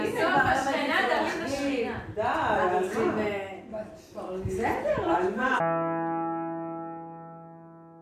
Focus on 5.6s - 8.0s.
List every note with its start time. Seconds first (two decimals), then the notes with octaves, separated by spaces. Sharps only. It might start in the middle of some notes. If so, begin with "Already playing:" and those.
Already playing: E3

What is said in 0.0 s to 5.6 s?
בסוף השכנה תמיד השכנה. די, אה, בסדר, אבל על